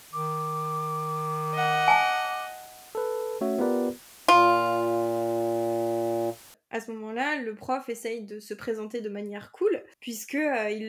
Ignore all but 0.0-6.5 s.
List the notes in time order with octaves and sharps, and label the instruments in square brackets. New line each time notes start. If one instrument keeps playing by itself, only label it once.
[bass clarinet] D#3 [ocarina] D6
[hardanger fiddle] D#5 F#5
[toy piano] G#5 A5
[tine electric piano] A4 B4
A3 C#4 F#4 C#5 E5
B3 F4 G4 A#4 B4 D5
[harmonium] A#2 [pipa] F4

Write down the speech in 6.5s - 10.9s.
à ce moment-là, le prof essaye de se présenter de manière cool puisque euh, il